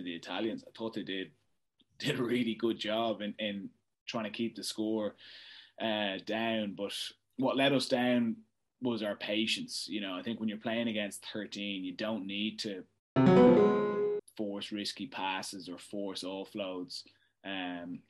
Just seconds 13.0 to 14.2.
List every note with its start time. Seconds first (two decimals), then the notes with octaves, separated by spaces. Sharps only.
13.16 C3
13.26 F#3
13.36 B3
13.47 F3
13.57 G#3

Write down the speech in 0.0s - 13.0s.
the Italians. I thought they did did a really good job in in trying to keep the score uh, down. But what let us down was our patience. You know, I think when you're playing against 13, you don't need to